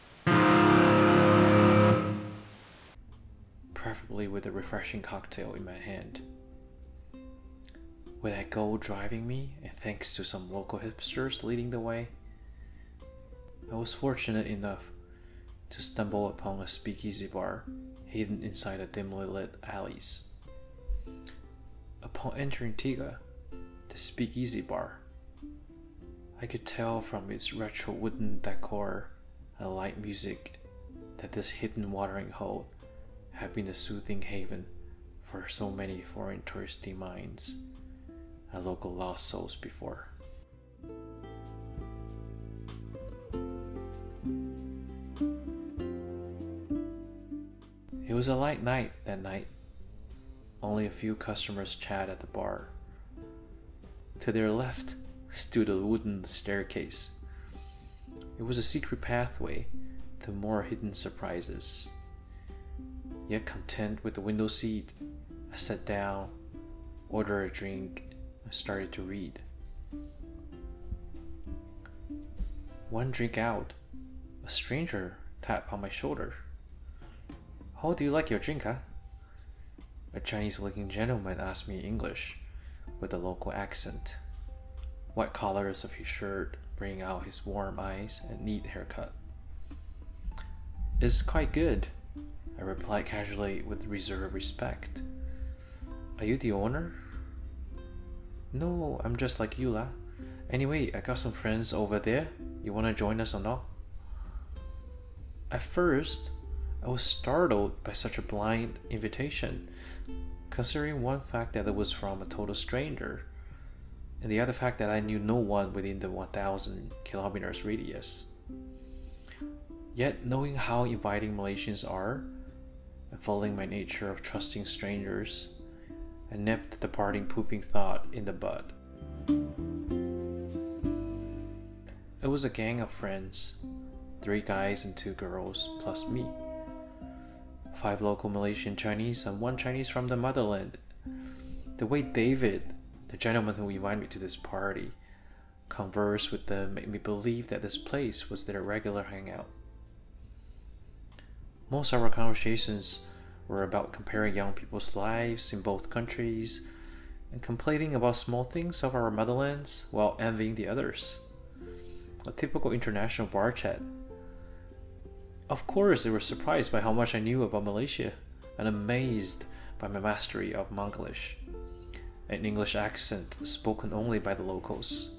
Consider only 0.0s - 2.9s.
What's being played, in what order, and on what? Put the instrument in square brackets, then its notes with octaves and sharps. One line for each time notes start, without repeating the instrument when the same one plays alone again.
[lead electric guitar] G#2 F3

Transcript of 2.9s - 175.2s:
preferably with a refreshing cocktail in my hand. With that goal driving me, and thanks to some local hipsters leading the way, I was fortunate enough to stumble upon a speakeasy bar hidden inside the dimly lit alleys. Upon entering Tiga, the speakeasy bar, I could tell from its retro wooden decor and light music that this hidden watering hole had been a soothing haven for so many foreign touristy minds and local lost souls before. Was a light night that night. Only a few customers chat at the bar. To their left stood a wooden staircase. It was a secret pathway to more hidden surprises. Yet content with the window seat, I sat down, ordered a drink, and started to read. One drink out, a stranger tapped on my shoulder. How do you like your drink, huh? A Chinese looking gentleman asked me in English, with a local accent. White collars of his shirt bringing out his warm eyes and neat haircut. It's quite good, I replied casually with reserved respect. Are you the owner? No, I'm just like you, lah. Anyway, I got some friends over there. You wanna join us or not? At first, I was startled by such a blind invitation, considering one fact that it was from a total stranger, and the other fact that I knew no one within the 1000 kilometers radius. Yet, knowing how inviting Malaysians are, and following my nature of trusting strangers, I nipped the parting pooping thought in the bud. It was a gang of friends three guys and two girls, plus me. Five local Malaysian Chinese and one Chinese from the motherland. The way David, the gentleman who invited me to this party, conversed with them made me believe that this place was their regular hangout. Most of our conversations were about comparing young people's lives in both countries and complaining about small things of our motherlands while envying the others. A typical international bar chat. Of course, they were surprised by how much I knew about Malaysia and amazed by my mastery of Manglish, an English accent spoken only by the locals.